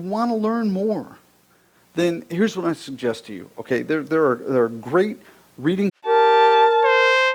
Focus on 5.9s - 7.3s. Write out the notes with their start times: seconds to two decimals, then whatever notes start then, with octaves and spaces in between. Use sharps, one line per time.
6.06 G4 A#4 A5
6.84 C5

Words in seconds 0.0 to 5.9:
want to learn more, then here's what I suggest to you. Okay, there, there, are, there are great reading